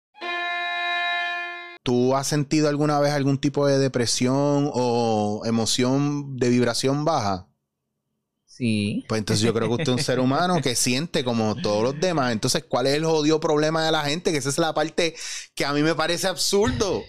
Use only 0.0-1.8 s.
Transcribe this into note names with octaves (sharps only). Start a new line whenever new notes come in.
F4 G#5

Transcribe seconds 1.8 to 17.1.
¿Tú has sentido alguna vez algún tipo de depresión o emoción de vibración baja? Sí. Pues entonces yo creo que usted es un ser humano que siente como todos los demás. Entonces, ¿cuál es el jodido problema de la gente? Que esa es la parte que a mí me parece absurdo.